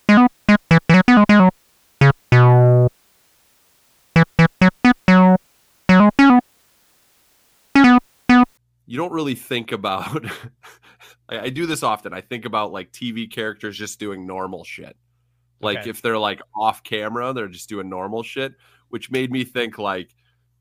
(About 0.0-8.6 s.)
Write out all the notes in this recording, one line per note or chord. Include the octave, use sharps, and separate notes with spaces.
G#3
B3
G#3
E3
E3
F#3
B3
G#3
G#3
F#3
C#3
B2
E3
E3
F#3
B3
F#3
F#3
G#3
C#4
B3
C#4
B3
B3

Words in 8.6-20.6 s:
you don't really think about. I, I do this often. I think about like TV characters just doing normal shit. Like Okay. if they're like off camera, they're just doing normal shit, which made me think like